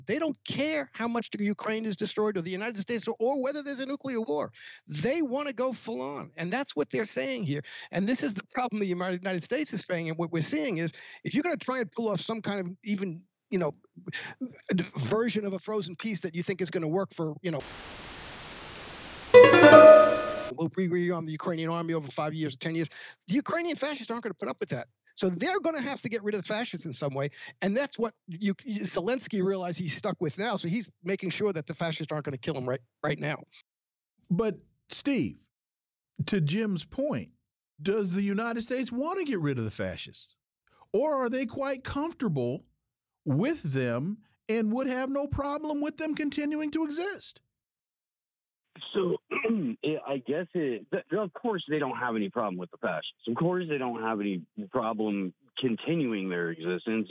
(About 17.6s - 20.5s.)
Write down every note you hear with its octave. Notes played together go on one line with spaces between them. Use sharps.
B4
C#5
F4
D4
D#5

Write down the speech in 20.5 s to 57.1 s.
we'll rearm the Ukrainian army over five years or 10 years. The Ukrainian fascists aren't going to put up with that. So they're going to have to get rid of the fascists in some way, and that's what you, Zelensky realized he's stuck with now. So he's making sure that the fascists aren't going to kill him right right now. But Steve, to Jim's point, does the United States want to get rid of the fascists, or are they quite comfortable with them and would have no problem with them continuing to exist? So I guess it, of course, they don't have any problem with the fascists. Of course, they don't have any problem continuing their existence.